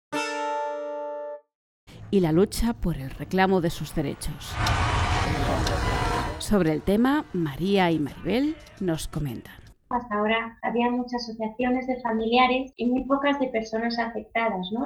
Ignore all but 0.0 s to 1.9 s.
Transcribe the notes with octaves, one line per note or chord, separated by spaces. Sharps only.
D4 A4 A#4